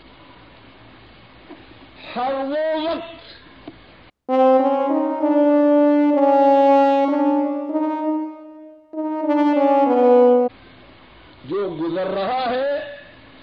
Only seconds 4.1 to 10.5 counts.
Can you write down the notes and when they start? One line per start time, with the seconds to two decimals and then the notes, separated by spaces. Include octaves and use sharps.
4.29 C4
4.60 C#4
4.90 D#4
5.21 D4
6.14 C#4
7.08 D4
7.70 D#4
8.94 D#4
9.24 D4
9.56 C#4
9.87 B3